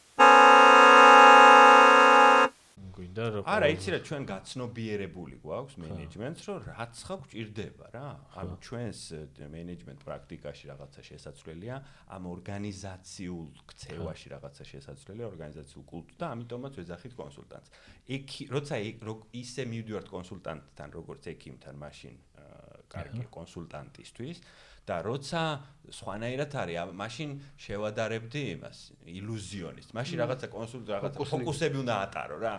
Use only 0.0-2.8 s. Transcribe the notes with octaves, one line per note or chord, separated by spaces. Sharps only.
B3 C#4 A4 C5 G#5 A#5